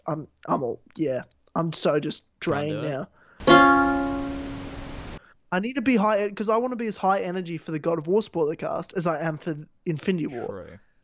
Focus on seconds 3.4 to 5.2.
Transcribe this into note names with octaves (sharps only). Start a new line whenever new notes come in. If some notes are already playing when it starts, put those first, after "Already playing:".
C#4 F4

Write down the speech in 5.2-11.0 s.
I need to be high because I want to be as high energy for the God of War spoiler cast as I am for Infinity War. True.